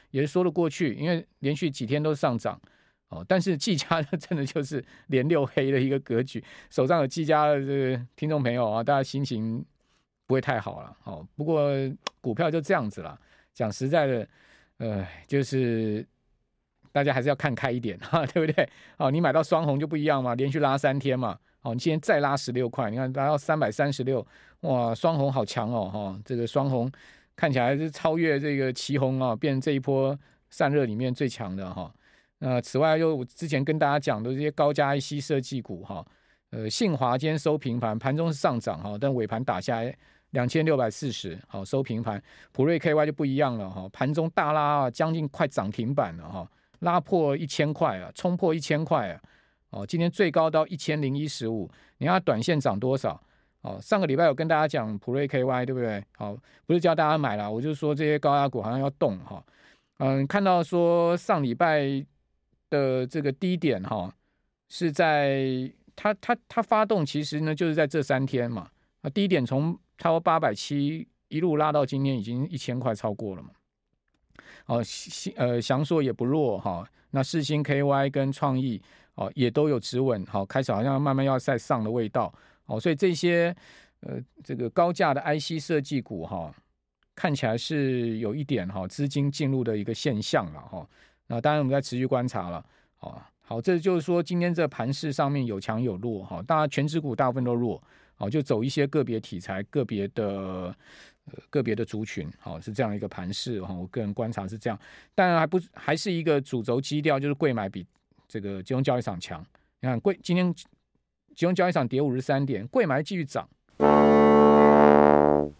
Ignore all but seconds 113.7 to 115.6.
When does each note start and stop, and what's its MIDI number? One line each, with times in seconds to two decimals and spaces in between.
113.81 115.43 38
113.81 115.21 57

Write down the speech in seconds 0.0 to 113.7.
也是说得过去，因为连续几天都上涨。哦，但是技嘉，真的就是连六黑的一个格局，手上有技嘉的这个听众朋友啊，大家心情不会太好了。哦，不过股票就这样子了。讲实在的，呃，就是大家还是要看开一点哈，对不对？哦，你买到双红就不一样嘛，连续拉三天嘛。哦，你今天再拉十六块，你看拉到三百三十六，哇，双红好强哦，哈、这个双红看起来是超越这个奇红啊，变成这一波散热里面最强的哈。那、呃、此外，又我之前跟大家讲的这些高加 IC 设计股哈。呃，信华今天收平盘，盘中是上涨哈，但尾盘打下来两千六百四十，好收平盘。普瑞 KY 就不一样了哈，盘中大拉啊，将近快涨停板了哈，拉破一千块啊，冲破一千块啊，哦，今天最高到一千零一十五，你看它短线涨多少？哦，上个礼拜有跟大家讲普瑞 KY 对不对？好，不是叫大家买了，我就说这些高压股好像要动哈。嗯，看到说上礼拜的这个低点哈，是在。它它它发动其实呢，就是在这三天嘛。啊，低点从超过八百七一路拉到今天已经一千块超过了嘛。哦，呃，祥硕也不弱哈。那世芯 KY 跟创意 哦也都有止稳，好，开始好像慢慢要再上的味道。哦，所以这些 呃这个高价的 IC 设计股哈，看起来是有一点哈资金进入的一个现象了哈。那当然我们在持续观察了啊。好，这就是说今天这盘势上面有强有弱哈，当然全指股大部分都弱，好，就走一些个别题材、个别的呃个别的族群，好，是这样一个盘势哈。我个人观察是这样，当然还不还是一个主轴基调，就是柜买比这个金融交易场强。你看贵今天金融交易场跌五十三点，柜买继续涨。